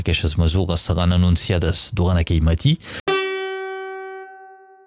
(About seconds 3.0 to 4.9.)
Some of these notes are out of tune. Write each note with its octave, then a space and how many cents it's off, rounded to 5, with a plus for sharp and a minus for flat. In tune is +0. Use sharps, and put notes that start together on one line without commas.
G4 -45